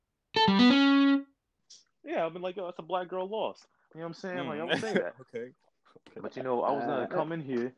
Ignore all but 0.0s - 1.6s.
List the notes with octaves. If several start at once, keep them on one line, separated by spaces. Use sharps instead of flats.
A4
G3
B3
C#4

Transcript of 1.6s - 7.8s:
Yeah, I've been like, yo, that's a black girl lost. You know what I'm saying? Like I Mm. would say that. okay. But you know, I was gonna Uh, come in here.